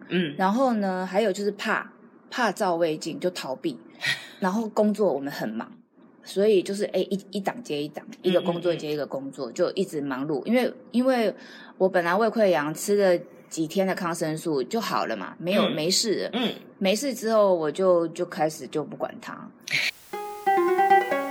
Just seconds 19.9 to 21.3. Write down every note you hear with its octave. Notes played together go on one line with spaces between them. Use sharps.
G#4
G4
F4
F#4
G4
G4
B4
C#4 C#5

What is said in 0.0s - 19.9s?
嗯，然后呢，还有就是怕怕照胃镜就逃避，然后工作我们很忙，所以就是哎一一档接一档，一个工作接一个工作，嗯嗯嗯就一直忙碌。因为因为我本来胃溃疡吃的。几天的抗生素就好了嘛，没有、嗯、没事，嗯，没事之后我就就开始就不管它，